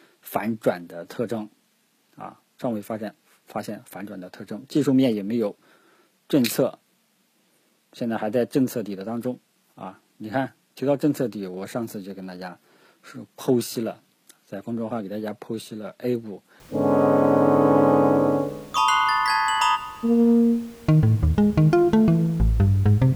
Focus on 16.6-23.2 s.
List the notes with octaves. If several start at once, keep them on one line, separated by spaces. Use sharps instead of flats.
G#2 D3 B3 C#4 D#4
A5 B5 C#6 D#6
C6 F#6 C7 F7 G7
A6
A5 G#6 B6
F#7
A#5 B5 D#6 F7 G7
A#3
D#3
A2
D#2
G#3
D#3
F4
A3
E3
A1
G2
G#2
C3